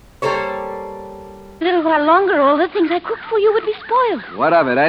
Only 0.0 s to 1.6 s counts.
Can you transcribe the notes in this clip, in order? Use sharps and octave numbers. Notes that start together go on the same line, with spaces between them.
G3 A#3 A4 C5 C#5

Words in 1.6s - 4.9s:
a little while longer, all the things I cooked for you would be spoiled. What of it? I